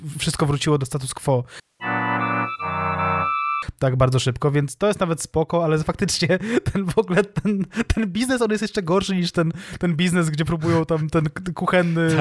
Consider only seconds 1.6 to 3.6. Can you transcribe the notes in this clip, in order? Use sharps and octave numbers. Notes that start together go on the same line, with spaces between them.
A#2 F#3 B3 D4 A5 B5
D6 E6
F#2 D#3 F#3 D6 E6
D6 E6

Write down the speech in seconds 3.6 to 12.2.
tak bardzo szybko, więc to jest nawet spoko, ale faktycznie ten w ogóle, ten, ten biznes, on jest jeszcze gorszy niż ten, ten biznes, gdzie próbują tam ten kuchenny